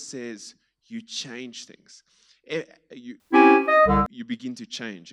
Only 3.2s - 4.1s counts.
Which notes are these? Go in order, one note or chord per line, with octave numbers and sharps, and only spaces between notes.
C4 C#4 E4 G4 G#5
D#5
C2 D3